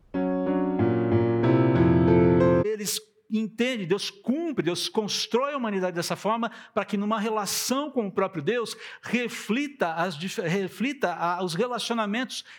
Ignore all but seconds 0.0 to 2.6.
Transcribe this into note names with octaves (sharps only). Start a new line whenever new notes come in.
F#3 C#4
F#3 D4
A#2
A#2
C3 E4
F2 E4
F3 A4
C5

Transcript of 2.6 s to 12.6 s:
eles entende, Deus cumpre, Deus constrói a humanidade dessa forma para que numa relação com o próprio Deus reflita, as, reflita os relacionamentos